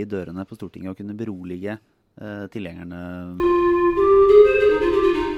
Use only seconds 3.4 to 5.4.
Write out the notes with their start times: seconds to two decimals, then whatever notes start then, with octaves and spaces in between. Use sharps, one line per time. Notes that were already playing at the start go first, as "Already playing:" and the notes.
Already playing: F4
3.96 G4
4.28 G#4
4.44 C5
4.59 G#4
4.69 D#4
4.81 F4
4.92 G4
5.02 F4
5.13 D#4